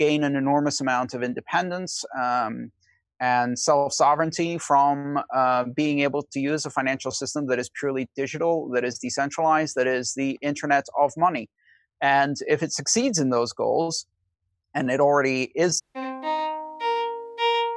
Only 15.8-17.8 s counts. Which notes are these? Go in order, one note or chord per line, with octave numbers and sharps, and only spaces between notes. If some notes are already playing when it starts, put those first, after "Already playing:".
C4
D#4
A#4
A#4